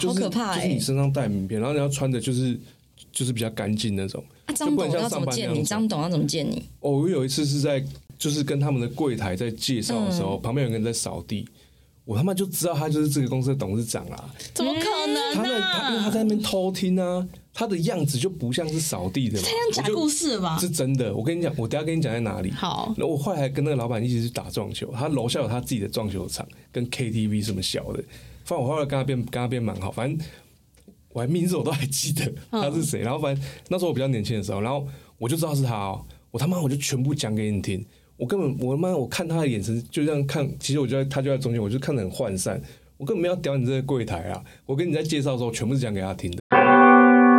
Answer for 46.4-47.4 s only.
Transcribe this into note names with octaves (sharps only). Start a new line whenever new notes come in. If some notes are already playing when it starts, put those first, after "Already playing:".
B3 G4 C5 C#5 G5